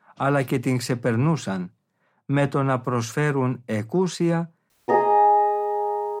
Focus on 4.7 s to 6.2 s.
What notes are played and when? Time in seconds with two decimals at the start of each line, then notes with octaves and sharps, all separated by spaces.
4.88 G#4 D#5 A#5 D#6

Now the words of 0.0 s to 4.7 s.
αλλά και την ξεπερνούσαν, με το να προσφέρουν εκούσια